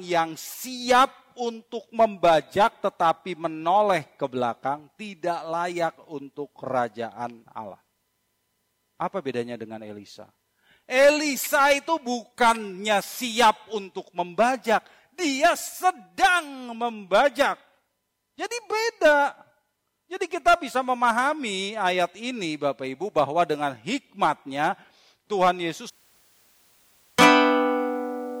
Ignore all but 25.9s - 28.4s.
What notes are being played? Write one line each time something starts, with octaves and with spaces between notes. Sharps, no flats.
B3 D4 E5 G5 B5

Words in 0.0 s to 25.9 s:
yang siap untuk membajak tetapi menoleh ke belakang tidak layak untuk kerajaan Allah. Apa bedanya dengan Elisa? Elisa itu bukannya siap untuk membajak, dia sedang membajak. Jadi beda. Jadi kita bisa memahami ayat ini Bapak Ibu bahwa dengan hikmatnya Tuhan Yesus